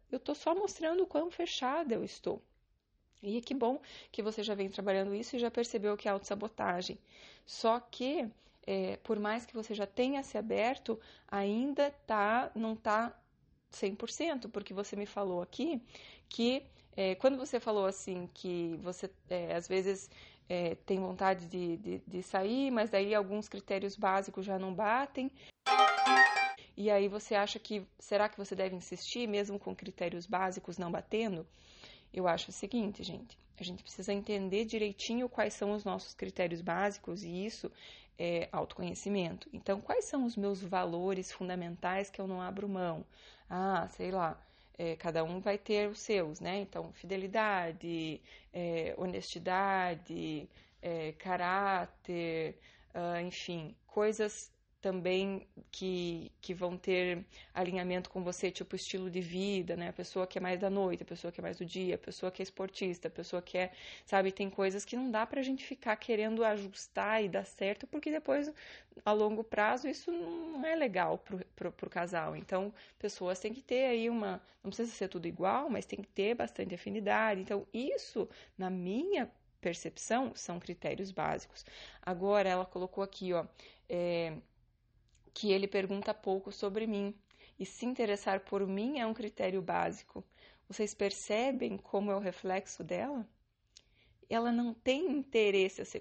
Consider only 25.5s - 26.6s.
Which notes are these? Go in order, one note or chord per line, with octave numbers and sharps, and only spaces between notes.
C4 F4 G#4 G5
D#5
F5
G5
C4 G4 G#5
A#5
G#5
G5